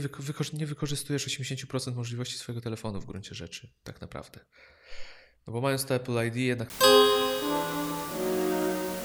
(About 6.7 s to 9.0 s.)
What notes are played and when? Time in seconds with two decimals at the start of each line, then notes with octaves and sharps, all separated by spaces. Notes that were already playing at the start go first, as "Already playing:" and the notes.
6.81 C4 G#4 C5
7.40 E3 D4
8.11 F#3 A#3 D#4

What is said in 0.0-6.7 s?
wyko nie wykorzystujesz 80% możliwości swojego telefonu w gruncie rzeczy, tak naprawdę. No bo mając to Apple ID, jednak